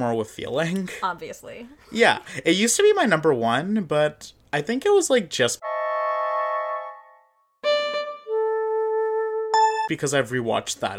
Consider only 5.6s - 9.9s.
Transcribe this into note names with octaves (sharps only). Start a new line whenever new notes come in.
C5 D#5 E5 G#5 A5 C#6
D5
A4
A5